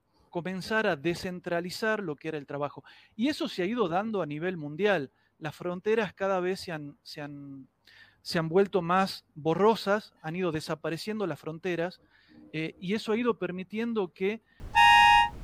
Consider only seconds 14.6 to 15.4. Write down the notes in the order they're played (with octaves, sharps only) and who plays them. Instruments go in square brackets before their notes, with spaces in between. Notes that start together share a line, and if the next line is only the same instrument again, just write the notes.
[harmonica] G#5 A#5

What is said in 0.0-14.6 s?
comenzar a descentralizar lo que era el trabajo. Y eso se ha ido dando a nivel mundial. Las fronteras cada vez se han, se han, se han vuelto más borrosas, han ido desapareciendo las fronteras, eh, y eso ha ido permitiendo que